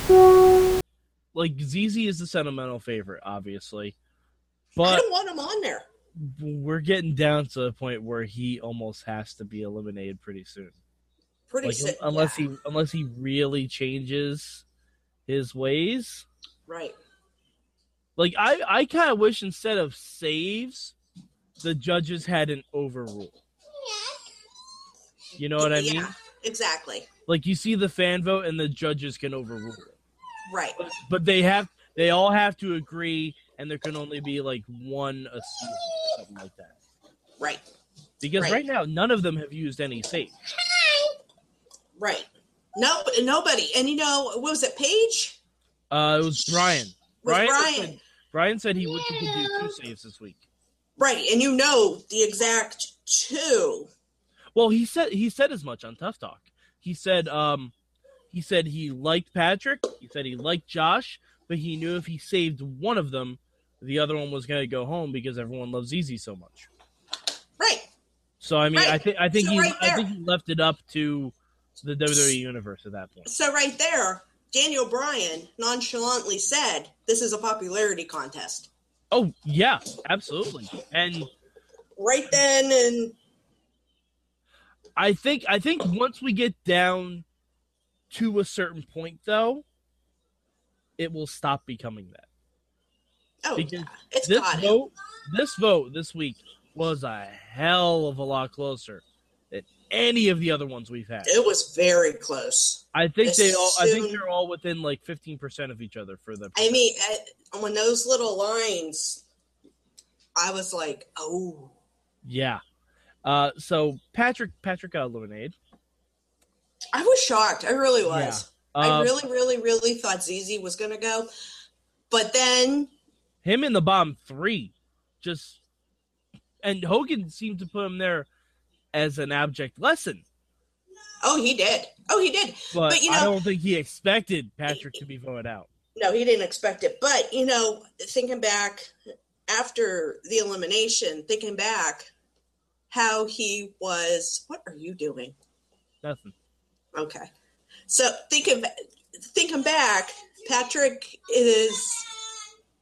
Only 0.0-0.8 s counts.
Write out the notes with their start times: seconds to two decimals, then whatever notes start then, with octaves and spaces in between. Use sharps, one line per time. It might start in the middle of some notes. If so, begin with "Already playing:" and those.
0.09 F#4